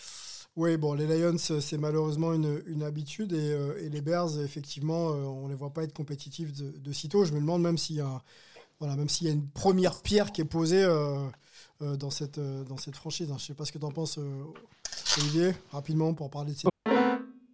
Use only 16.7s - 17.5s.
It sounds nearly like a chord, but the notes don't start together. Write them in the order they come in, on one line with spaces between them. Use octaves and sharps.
A3 A#4 C4 B4 B3